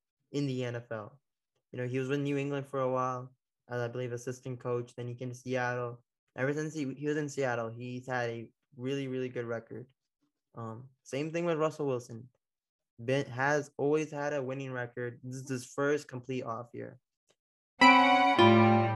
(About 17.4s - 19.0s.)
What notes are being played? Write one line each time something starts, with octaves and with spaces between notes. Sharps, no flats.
C4 C#4 F#5 B5 D7
A2 G3 F4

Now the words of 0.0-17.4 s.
in the NFL. You know, he was with New England for a while as I believe assistant coach. Then he came to Seattle. Ever since he, he was in Seattle, he's had a really, really good record. Um, same thing with Russell Wilson. Ben has always had a winning record. This is his first complete off year.